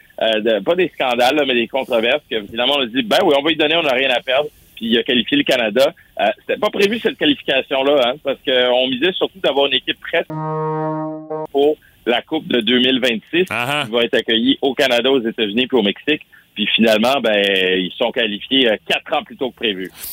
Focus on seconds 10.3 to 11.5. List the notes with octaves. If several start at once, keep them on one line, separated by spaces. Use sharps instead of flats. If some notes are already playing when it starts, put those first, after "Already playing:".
Already playing: D#3
D#3